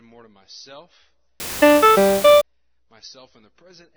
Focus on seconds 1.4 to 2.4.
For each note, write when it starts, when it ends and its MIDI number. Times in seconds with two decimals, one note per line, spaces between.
1.62 1.78 62
1.83 1.96 69
1.97 2.17 55
2.24 2.39 74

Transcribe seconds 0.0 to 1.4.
more to myself,